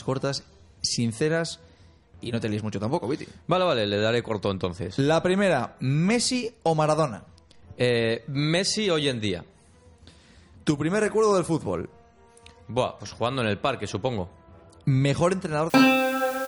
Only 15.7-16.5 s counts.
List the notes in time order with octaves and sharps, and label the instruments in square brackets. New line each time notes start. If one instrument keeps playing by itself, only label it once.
[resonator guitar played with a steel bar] C4